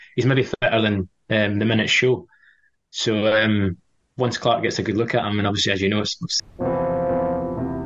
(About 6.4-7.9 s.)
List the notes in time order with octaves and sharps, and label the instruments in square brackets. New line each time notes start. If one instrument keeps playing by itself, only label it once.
[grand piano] E2 C3 E3 [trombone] F3
[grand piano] E2 C3 E3
E2 C3 E3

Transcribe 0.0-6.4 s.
He's maybe fitter than um, the minutes show. So um, once Clarke gets a good look at him, and obviously, as you know, it's, it's